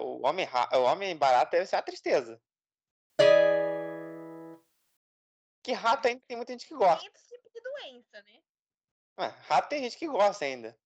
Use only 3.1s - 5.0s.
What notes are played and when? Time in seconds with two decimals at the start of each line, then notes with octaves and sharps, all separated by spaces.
3.19 E3 G#4 D5 D#5